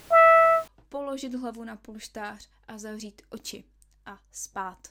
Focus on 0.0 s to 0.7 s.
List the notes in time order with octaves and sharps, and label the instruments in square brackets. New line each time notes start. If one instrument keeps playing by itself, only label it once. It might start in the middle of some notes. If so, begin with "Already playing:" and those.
[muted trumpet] E5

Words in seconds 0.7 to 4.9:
položit hlavu na polštář a zavřít oči a spát.